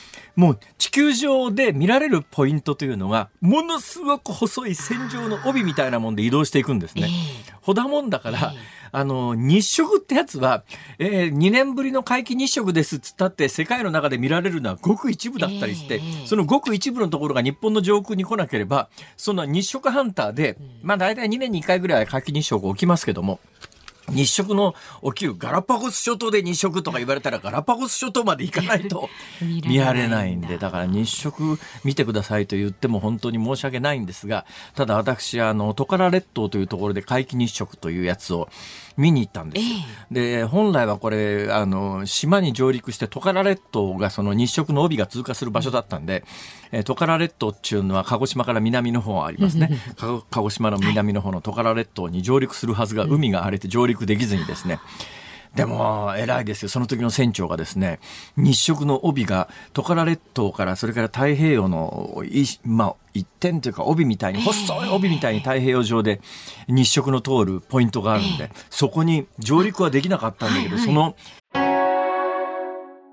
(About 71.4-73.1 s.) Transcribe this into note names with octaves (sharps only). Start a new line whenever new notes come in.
C#4 E4 F#4 C#5 F#5 A#5 B6